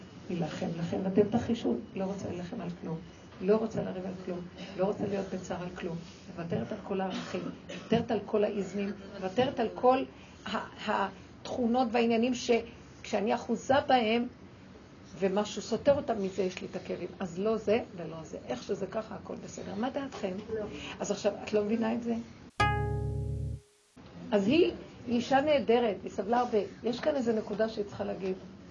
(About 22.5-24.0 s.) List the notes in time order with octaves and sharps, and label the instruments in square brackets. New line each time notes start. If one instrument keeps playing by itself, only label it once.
[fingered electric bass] D2 A2 C#3 [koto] G#4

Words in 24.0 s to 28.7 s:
אז היא, היא אישה נהדרת, היא סבלה הרבה. יש כאן איזו נקודה שהיא צריכה להגיד,